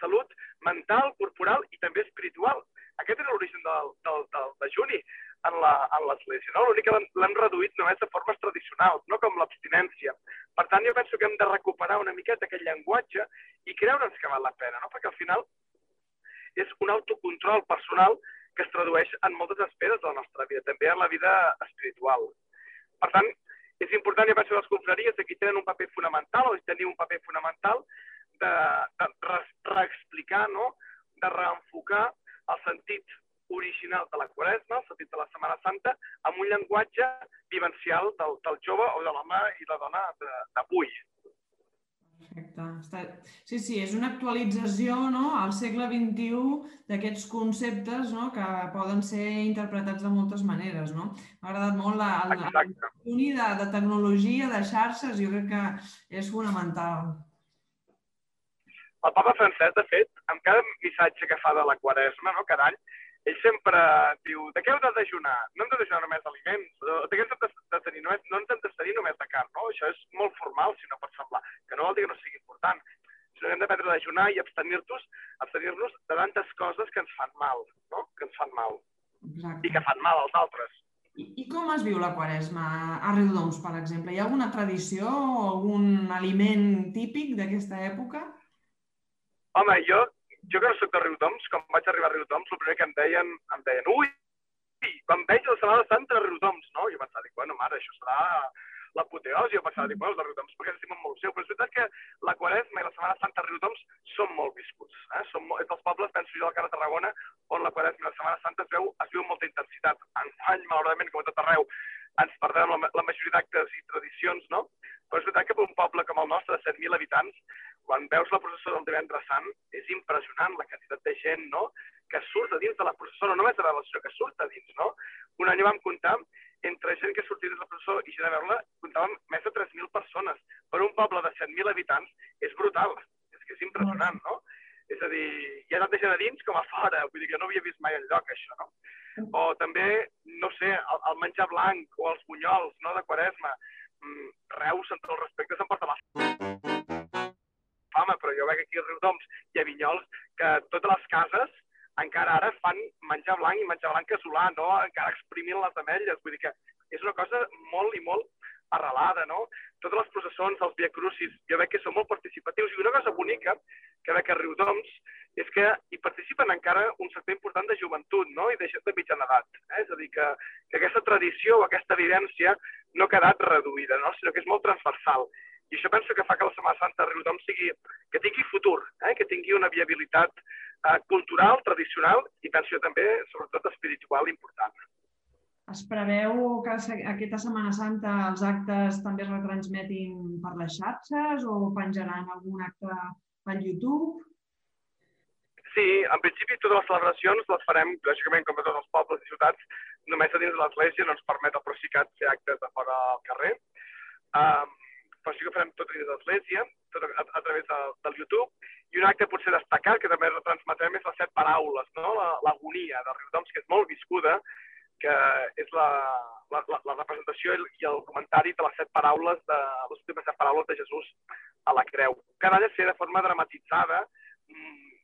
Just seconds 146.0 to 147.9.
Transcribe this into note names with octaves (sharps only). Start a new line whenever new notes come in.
D3 G3 B3 D#4
G2
D3 G3 B3 D#4
E2
B2 F#3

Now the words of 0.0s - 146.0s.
salut mental, corporal i també espiritual. Aquest és l'origen del, del, del dejuni en l'Església. No? L'únic que l'hem reduït només de formes tradicionals, no com l'abstinència. Per tant, jo penso que hem de recuperar una miqueta aquest llenguatge i creure'ns que val la pena, no? perquè al final és un autocontrol personal que es tradueix en moltes esferes de la nostra vida, també en la vida espiritual. Per tant, és important, ja penso, les confraries que aquí tenen un paper fonamental o teniu un paper fonamental de, de re, reexplicar, no? de reenfocar el sentit original de la Quaresma, el sentit de la Setmana Santa, amb un llenguatge vivencial del, del jove o de l'home i la dona d'avui. Perfecte. Està... Sí, sí, és una actualització no, al segle XXI d'aquests conceptes no, que poden ser interpretats de moltes maneres. No? M'ha agradat molt la, el, el de, de tecnologia, de xarxes, jo crec que és fonamental. El papa Francesc, de fet, amb cada missatge que fa de la Quaresma, no, cada any, ell sempre diu, de què heu de dejunar? No hem de dejunar només aliments, de què hem de, de tenir només, no ens hem de tenir només de carn, no? Això és molt formal, si no pot semblar, que no vol dir que no sigui important, sinó que hem d'aprendre a dejunar i abstenir-nos abstenir de tantes coses que ens fan mal, no? Que ens fan mal. Exacte. I que fan mal als altres. I, I com es viu la quaresma a Riudoms, per exemple? Hi ha alguna tradició o algun aliment típic d'aquesta època? Home, jo, jo que no soc de Riudoms, quan vaig arribar a Riudoms, el primer que em deien, em deien, ui, quan veig la Setmana Santa de Riudoms, no? Jo pensava, dic, bueno, mare, això serà l'apoteosi, jo pensava, dic, bueno, els de Riudoms perquè estimen molt seu, però és veritat que la Quaresma i la Setmana Santa de Riudoms són molt viscuts. Eh? Són molt, és dels pobles, penso jo, al Cara Tarragona, on la Quaresma i la Setmana Santa es veu, es viu amb molta intensitat. any, malauradament, com a tot arreu, ens perdem la, la majoria d'actes i tradicions, no? Però és veritat que per un poble com el nostre, de 7.000 habitants, quan veus la processó del divendres sant, és impressionant la quantitat de gent, no?, que surt a dins de la processó, no només de la relació, que surt a dins, no? Un any vam comptar entre gent que sortia de la processó i gent a veure-la, comptàvem més de 3.000 persones. Per un poble de 7.000 habitants és brutal, és que és impressionant, no? És a dir, hi ha tanta gent a dins com a fora, vull dir que no havia vist mai enlloc això, no? O també, no sé, el, el menjar blanc o els bunyols no, de Quaresma, mm, Reus, amb tot el respecte, s'emporta la